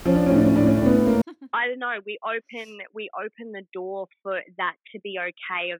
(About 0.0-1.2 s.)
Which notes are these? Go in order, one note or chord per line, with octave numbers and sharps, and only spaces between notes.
F3 C#4
D4
A2 C#4
D4
C#4
A2 D4
C#4
D4
A2 B3 C#4
A#3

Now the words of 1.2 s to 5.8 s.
I don't know, we open we open the door for that to be okay of